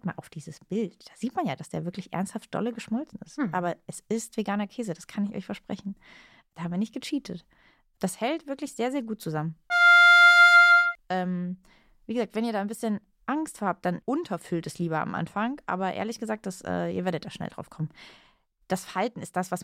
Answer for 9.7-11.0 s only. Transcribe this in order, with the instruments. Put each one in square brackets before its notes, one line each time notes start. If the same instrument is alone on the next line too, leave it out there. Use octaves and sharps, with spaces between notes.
[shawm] F5